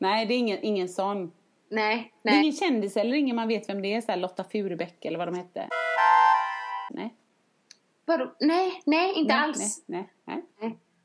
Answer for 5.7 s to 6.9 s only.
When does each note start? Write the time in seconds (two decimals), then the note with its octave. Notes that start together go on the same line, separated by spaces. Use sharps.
5.71 B4 E5 F5 B5
5.97 G5 A5 A#5 C6
6.33 B5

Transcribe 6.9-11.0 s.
Nej. Vadå? Nej, nej, inte nej, alls. Nej, nej, Nej.